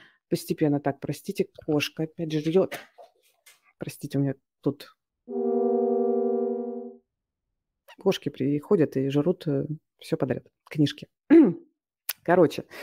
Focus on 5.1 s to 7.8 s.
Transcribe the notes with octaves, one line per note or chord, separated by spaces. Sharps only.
A#3 B3 G4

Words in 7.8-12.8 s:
кошки приходят и жрут э, все подряд. Книжки. Короче,